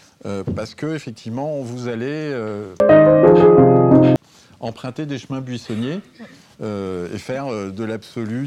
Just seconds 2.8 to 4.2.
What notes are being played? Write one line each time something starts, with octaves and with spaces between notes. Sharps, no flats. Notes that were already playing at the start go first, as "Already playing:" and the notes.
Already playing: G#3 C5 D5
D#3 D#5
C5
F3 G#4
G#4
C3 F4
C3 D#4